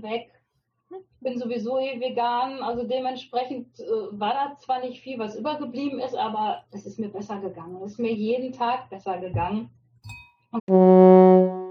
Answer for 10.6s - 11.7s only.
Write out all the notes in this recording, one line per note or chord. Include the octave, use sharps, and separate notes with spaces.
F#3